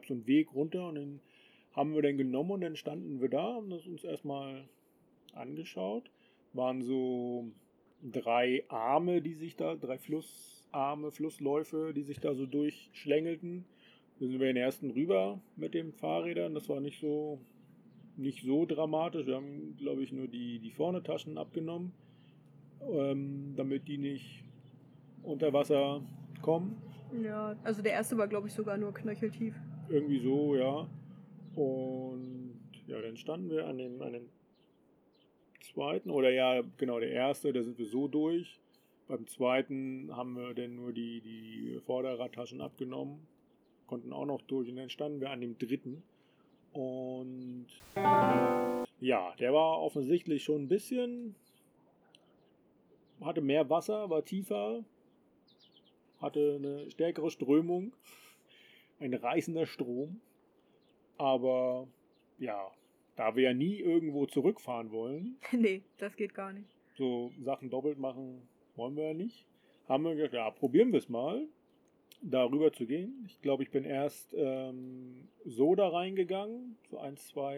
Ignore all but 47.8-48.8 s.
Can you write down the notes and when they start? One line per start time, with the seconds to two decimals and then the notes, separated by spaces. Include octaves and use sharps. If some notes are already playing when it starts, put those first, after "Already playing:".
47.96 G3
48.05 D4
48.13 F4
48.21 C4
48.30 B3